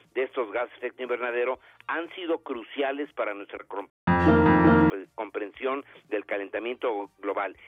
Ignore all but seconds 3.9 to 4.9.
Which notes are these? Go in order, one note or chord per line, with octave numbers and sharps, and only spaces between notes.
F2
D#3 A#3
F2
D#3 A#3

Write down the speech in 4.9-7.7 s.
comprensión del calentamiento global.